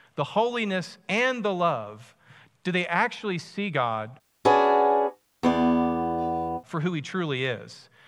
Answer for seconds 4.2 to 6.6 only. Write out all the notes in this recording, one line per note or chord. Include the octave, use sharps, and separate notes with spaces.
C#4 D4 F#4 G#4 B4 D5
E2 B3 D5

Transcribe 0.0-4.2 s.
the holiness and the love, do they actually see God